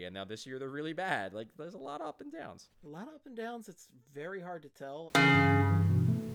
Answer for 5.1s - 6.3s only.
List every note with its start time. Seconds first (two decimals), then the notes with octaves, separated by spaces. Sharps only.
5.15 C#3 E3
5.34 G2
5.52 G2
5.71 E3
5.90 B2
6.08 A3